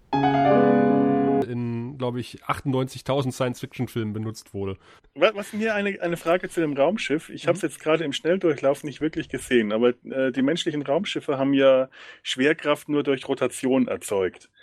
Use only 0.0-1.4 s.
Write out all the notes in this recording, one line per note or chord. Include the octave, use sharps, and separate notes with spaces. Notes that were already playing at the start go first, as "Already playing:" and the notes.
C#3 G#5
F#5
F5
D5 F#5
G#3 B3
C#3
G#3